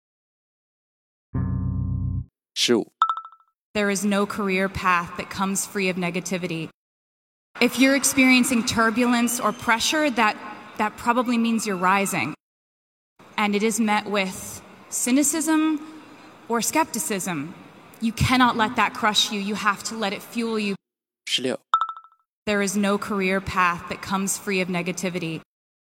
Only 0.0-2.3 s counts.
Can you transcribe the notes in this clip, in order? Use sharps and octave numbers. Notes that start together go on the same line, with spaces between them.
B1 F#2 C3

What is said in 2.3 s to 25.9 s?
十五、There is no career path that comes free of negativity. If you're experiencing turbulence or pressure, that, that probably means you're rising. And it is met with cynicism or skepticism. You cannot let that crush you. You have to let it fuel you. 16. There is no career path that comes free of negativity.